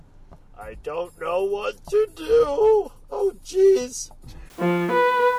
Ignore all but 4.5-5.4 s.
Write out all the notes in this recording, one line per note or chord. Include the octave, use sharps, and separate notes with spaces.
F3
B4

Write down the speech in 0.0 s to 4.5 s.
I don't know what to do. Oh, jeez.